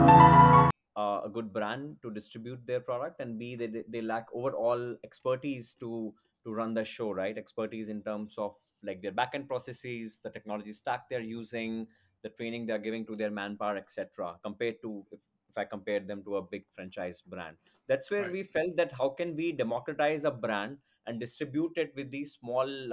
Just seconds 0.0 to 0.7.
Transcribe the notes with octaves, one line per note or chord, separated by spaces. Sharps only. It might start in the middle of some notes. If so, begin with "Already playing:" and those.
Already playing: E2 C#3 E3
A5
B5
B5
C#6